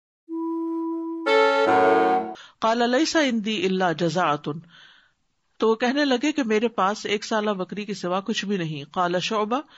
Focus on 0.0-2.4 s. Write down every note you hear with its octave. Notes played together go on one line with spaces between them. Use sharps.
E4
C#4 A4
F#2 A2 F#5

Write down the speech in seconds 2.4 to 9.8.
کالا لئی اندی اللہ جزا تو وہ کہنے لگے کہ میرے پاس ایک سالہ بکری کے سوا کچھ بھی نہیں۔ کالا شعبہ